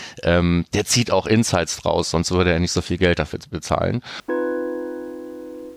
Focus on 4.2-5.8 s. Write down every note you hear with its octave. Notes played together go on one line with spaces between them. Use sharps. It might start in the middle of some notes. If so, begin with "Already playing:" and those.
C4 D#4 F4 B4 G#6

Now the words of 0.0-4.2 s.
ähm, der zieht auch Insights draus, sonst würde er nicht so viel Geld dafür bezahlen.